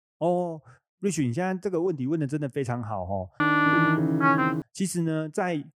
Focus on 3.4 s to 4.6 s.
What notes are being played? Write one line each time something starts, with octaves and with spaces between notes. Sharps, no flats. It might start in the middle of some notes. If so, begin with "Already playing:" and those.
Already playing: D#3 D4
D#3
E3
D#3
C#3
C#4
C4